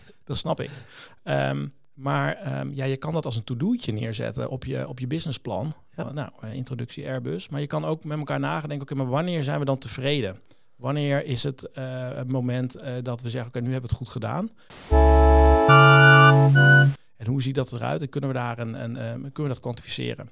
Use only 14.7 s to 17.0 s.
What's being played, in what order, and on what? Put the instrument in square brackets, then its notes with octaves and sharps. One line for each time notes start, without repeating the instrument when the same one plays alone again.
[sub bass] C#2 [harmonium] C#4 E4 A4
[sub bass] C#3 [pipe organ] D6 F6 F#6
[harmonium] G3 B3 F4 [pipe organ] F#6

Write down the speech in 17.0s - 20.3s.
En hoe ziet dat eruit? En kunnen we daar een, een, een kunnen we dat kwantificeren?